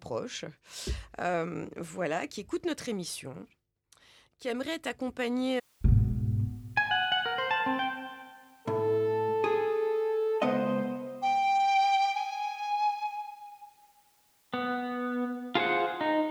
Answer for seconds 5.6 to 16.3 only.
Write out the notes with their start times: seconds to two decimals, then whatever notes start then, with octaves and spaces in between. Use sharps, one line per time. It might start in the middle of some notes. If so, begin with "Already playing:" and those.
5.84 G#2 B2
6.77 G#5
6.91 F#5
7.12 F#5
7.26 A#4
7.38 C5
7.51 A5
7.66 C4
7.79 G5
8.67 A2 A4
9.44 G#4
10.42 C#2 B3 C5 D#5
11.22 G5
12.15 G#5
14.54 B3
15.55 F4 G#4 C5 F#5
16.01 D#4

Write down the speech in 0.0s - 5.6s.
proche, euh, voilà, qui écoute notre émission, qui aimerait être accompagné